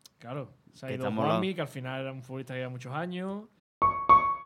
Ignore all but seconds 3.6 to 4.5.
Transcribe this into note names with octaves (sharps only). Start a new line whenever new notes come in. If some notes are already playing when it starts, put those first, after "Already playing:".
C#6
C#6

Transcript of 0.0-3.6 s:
Claro. Se ha ido Juanmi, que al final era un futbolista que lleva muchos años.